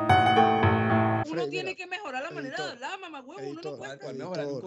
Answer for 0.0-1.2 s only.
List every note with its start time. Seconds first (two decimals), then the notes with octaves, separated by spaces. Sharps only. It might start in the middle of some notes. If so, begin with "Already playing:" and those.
Already playing: A2 D#4
0.09 A1 F#5
0.26 F#5
0.36 A3 G5
0.63 A1
0.90 A2